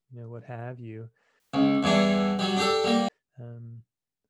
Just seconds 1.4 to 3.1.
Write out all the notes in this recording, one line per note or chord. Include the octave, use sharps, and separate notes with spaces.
C#2
E2 G2 E3 D4
F#3 G3
D4 G4 A4
G3 A#3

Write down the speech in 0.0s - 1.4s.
you know what have you